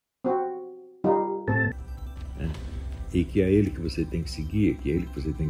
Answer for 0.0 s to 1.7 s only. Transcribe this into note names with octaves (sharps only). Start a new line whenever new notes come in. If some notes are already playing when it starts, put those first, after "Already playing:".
C4 F#4
G3 D#4 F4
A2 C4 A4 A5